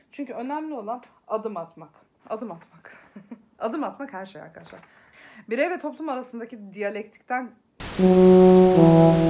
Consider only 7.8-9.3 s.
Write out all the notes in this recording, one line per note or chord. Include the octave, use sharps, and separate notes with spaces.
F#3
E3